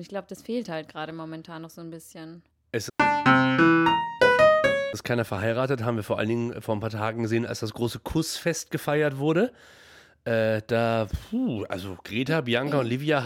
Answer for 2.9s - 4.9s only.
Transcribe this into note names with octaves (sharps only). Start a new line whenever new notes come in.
D4
C3
E3
A#5
B4
D#5
C#5